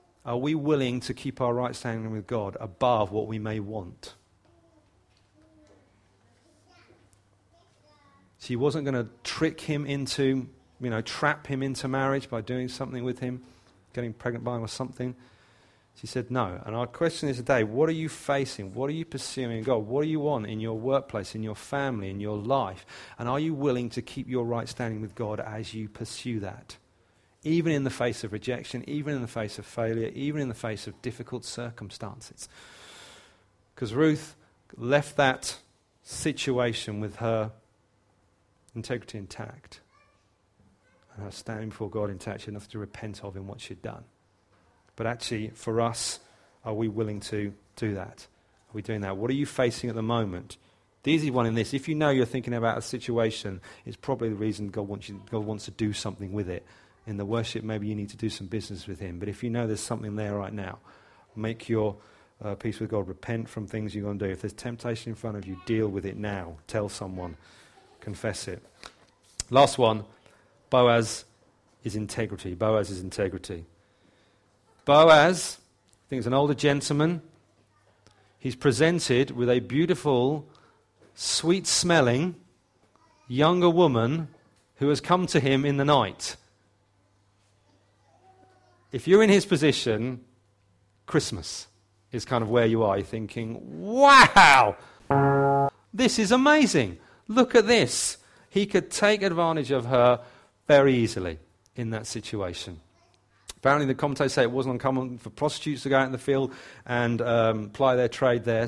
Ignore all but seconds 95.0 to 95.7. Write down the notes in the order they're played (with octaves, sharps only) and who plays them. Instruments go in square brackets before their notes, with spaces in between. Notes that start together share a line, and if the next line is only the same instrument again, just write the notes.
[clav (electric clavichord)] C#3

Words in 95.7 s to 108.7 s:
this is amazing. Look at this. He could take advantage of her very easily in that situation. Apparently, the commentators say it wasn't uncommon for prostitutes to go out in the field and um, ply their trade there.